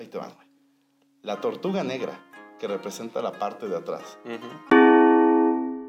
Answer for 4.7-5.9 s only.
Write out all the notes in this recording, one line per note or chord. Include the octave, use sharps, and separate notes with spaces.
C4 E4 G#4 A5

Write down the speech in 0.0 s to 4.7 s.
Ahí te van, güey. La tortuga negra, que representa la parte de atrás.